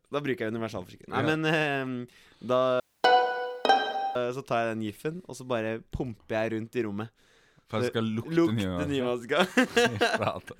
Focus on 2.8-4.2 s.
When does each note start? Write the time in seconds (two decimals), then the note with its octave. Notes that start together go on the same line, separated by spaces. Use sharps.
3.04 B4 F#5
3.65 D#5 G5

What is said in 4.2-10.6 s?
så tar jeg den giffen, og så bare pumper jeg rundt i rommet. For jeg det skal lukte, Lukte nyvaska.